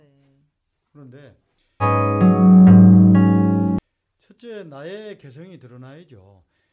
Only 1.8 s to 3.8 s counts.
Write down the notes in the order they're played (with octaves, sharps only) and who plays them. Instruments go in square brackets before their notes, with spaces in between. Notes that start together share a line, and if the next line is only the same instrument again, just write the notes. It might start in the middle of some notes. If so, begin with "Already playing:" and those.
Already playing: [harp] G#2 C#4 G#4 B4 C#5 D#5
F#3
G#2
C#4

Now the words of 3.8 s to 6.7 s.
첫째 나의 개성이 드러나야죠.